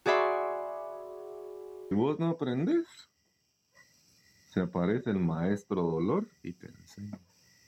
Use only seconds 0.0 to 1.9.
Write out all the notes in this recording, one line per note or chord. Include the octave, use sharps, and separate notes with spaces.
F#4 G#4 D5 E5 B5 C6